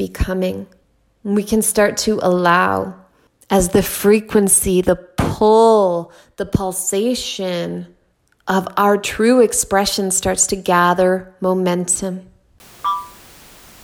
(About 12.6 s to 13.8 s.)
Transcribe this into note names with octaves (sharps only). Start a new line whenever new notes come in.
B5 D6